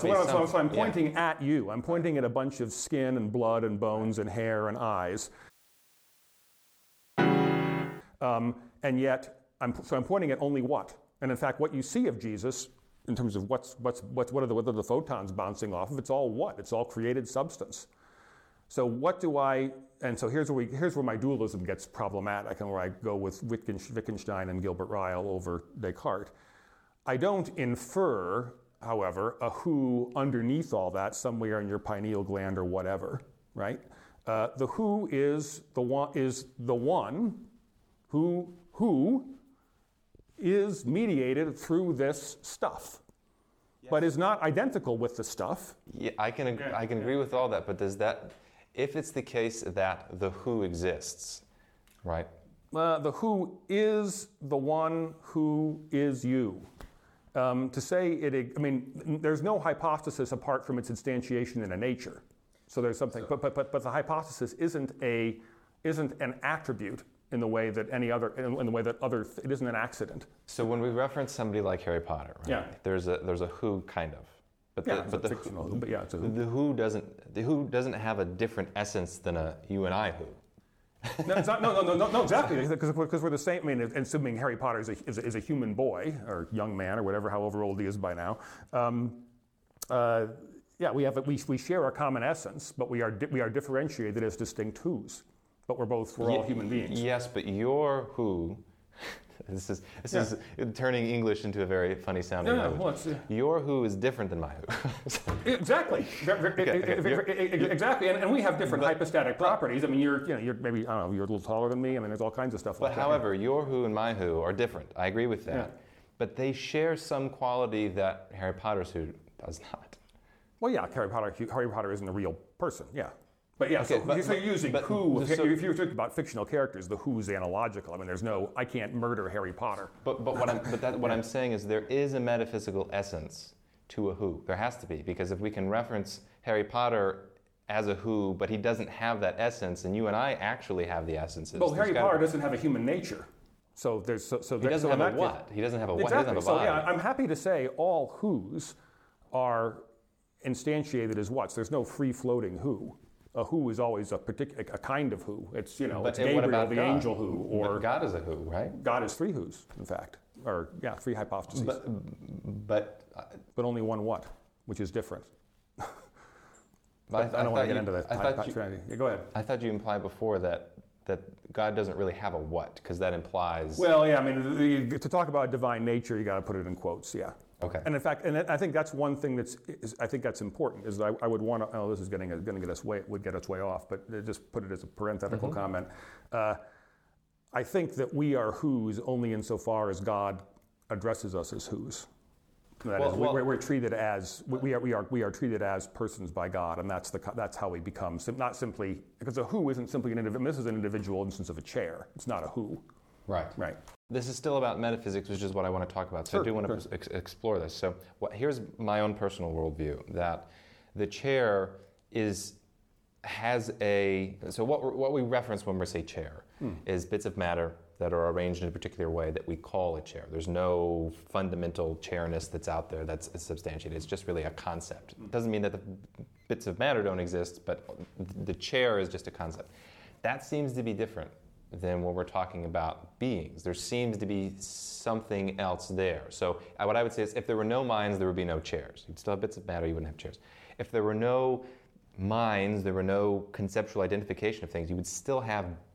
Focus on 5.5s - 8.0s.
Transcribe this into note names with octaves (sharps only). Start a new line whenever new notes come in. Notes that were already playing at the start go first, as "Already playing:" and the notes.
E2 C#3 G3 F#4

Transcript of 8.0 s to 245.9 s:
um, and yet I'm so I'm pointing at only what. And in fact, what you see of Jesus, in terms of what's what's what's what are the what are the photons bouncing off of? It's all what? It's all created substance. So what do I? And so here's where we, here's where my dualism gets problematic, and where I go with Wittgenstein and Gilbert Ryle over Descartes. I don't infer, however, a who underneath all that, somewhere in your pineal gland or whatever, right? Uh, the who is the one is the one who who is mediated through this stuff, but is not identical with the stuff. Yeah, I can ag- Yeah, I can yeah. agree with all that, but does that, if it's the case that the who exists, right? Uh, the who is the one who is you. Um, to say it, I mean, there's no hypostasis apart from its instantiation in a nature. So there's something, but, but, but, but the hypostasis isn't, a, isn't an attribute in the way that any other, in, the way that other, it isn't an accident. So when we reference somebody like Harry Potter, right? Yeah. There's a there's a who kind of, but Yeah, the, it's but a the fictional who, but yeah, who. the who doesn't the who doesn't have a different essence than a you and I who. no, it's not, no, no, no, no, no, exactly, because, because we're the same. I mean, assuming Harry Potter is a, is, a, is a human boy or young man or whatever, however old he is by now. Um, uh, yeah, we have a, we, we share a common essence, but we are di- we are differentiated as distinct who's. But we're both we're all human beings. Yes, but your who. This is this is turning English into a very funny sounding Yeah, language. well, uh, Your who is different than my who. Exactly, Okay, okay, you're- exactly, and, and we have different hypostatic properties. I mean, you're you know you're maybe I don't know you're a little taller than me. I mean, there's all kinds of stuff But like that. however, your who and my who are different. I agree with that. Yeah. But they share some quality that Harry Potter's who does not. Well, yeah, Harry Potter. Harry Potter isn't a real person. Yeah. But yeah, Okay, so, but- so you're using but- who. so- if you're talking about fictional characters, the who's analogical. I mean, there's no, I can't murder Harry Potter. But, but what, I'm, but that, what I'm saying is there is a metaphysical essence to a who. There has to be. Because if we can reference Harry Potter as a who, but he doesn't have that essence, and you and I actually have the essences. Well, Harry Potter doesn't have a human nature. So there's so, so He doesn't so have a what? He doesn't have a what? Exactly. He doesn't So have a yeah. I'm happy to say all who's are instantiated as what's. There's no free floating who. A who is always a particular a kind of who. It's you know But it's Gabriel, the God? angel who, or But God is a who, right? God is three who's, in fact, or yeah, three hypostases, but, But, but, uh, only one what, which is different. but I, don't want to get you- into that. I thought you-. Yeah, go ahead. I thought you implied before that that God doesn't really have a what, because that implies. Well, yeah, I mean, the, to talk about divine nature, you got to put it in quotes. Yeah, Okay. And in fact, and I think that's one thing that's is, I think that's important is I, I would want to. Oh, this is getting going to get us way would get us way off, but just put it as a parenthetical Mm-hmm. comment. Uh, I think that we are who's only insofar as God addresses us as who's. That Well- is, well- we, we're treated as we are, we are we are treated as persons by God, and that's the that's how we become. Not simply because a who isn't simply an individual. This is an individual instance of a chair. It's not a who. Right. Right. This is still about metaphysics, which is what I want to talk about. So I do want to sure. ex- explore this. So what, here's my own personal worldview that the chair is has a so what we what we reference when we say chair Hmm. is bits of matter that are arranged in a particular way that we call a chair. There's no fundamental chairness that's out there that's substantiated. It's just really a concept. It doesn't mean that the bits of matter don't exist, but the chair is just a concept. That seems to be different than when we're talking about beings. There seems to be something else there. So, uh, what I would say is if there were no minds, there would be no chairs. You'd still have bits of matter, you wouldn't have chairs. If there were no minds, there were no conceptual identification of things, you would still have